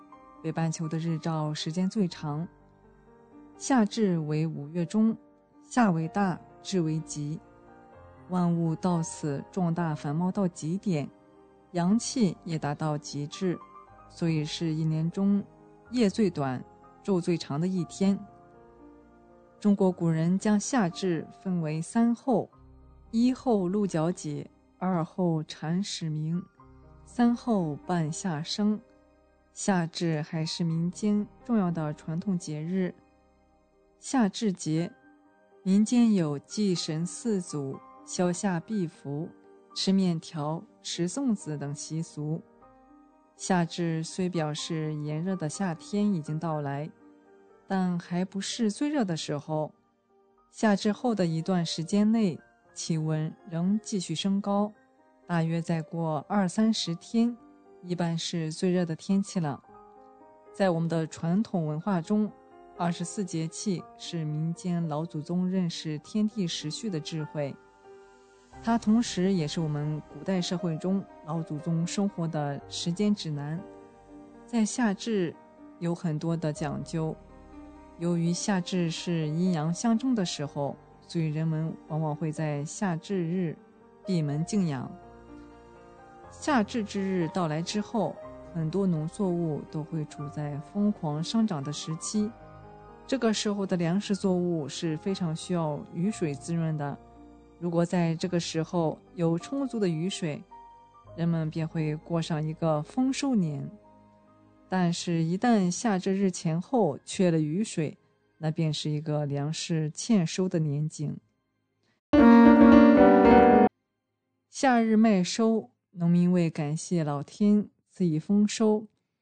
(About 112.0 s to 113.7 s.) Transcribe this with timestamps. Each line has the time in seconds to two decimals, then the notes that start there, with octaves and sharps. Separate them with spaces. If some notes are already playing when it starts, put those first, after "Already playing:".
112.13 D4
112.18 A#3 C#4
112.45 D4
112.58 A#3 C#4
112.72 D4
112.97 G3 B3
113.25 A#3
113.31 B3
113.39 A#3
113.51 G#3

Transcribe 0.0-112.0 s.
北半球的日照时间最长。夏至为五月中，夏为大，至为极，万物到此壮大繁茂到极点，阳气也达到极致。所以是一年中夜最短、昼最长的一天。中国古人将夏至分为三候：一候鹿角解，二候蝉始鸣，三后半夏生。夏至还是民间重要的传统节日。夏至节，民间有祭神四祖、消夏避伏、吃面条、吃粽子等习俗。夏至虽表示炎热的夏天已经到来，但还不是最热的时候。夏至后的一段时间内，气温仍继续升高，大约再过二三十天，一般是最热的天气了。在我们的传统文化中，二十四节气是民间老祖宗认识天地时序的智慧。它同时也是我们古代社会中老祖宗生活的时间指南。在夏至有很多的讲究，由于夏至是阴阳相冲的时候，所以人们往往会在夏至日闭门静养。夏至之日到来之后，很多农作物都会处在疯狂生长的时期，这个时候的粮食作物是非常需要雨水滋润的。如果在这个时候有充足的雨水，人们便会过上一个丰收年。但是，一旦夏至日前后缺了雨水，那便是一个粮食欠收的年景。